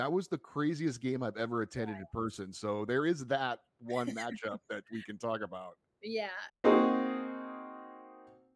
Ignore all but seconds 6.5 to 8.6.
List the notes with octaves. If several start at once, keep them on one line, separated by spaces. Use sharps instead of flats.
A#3 C4 D#4 F#4 G#4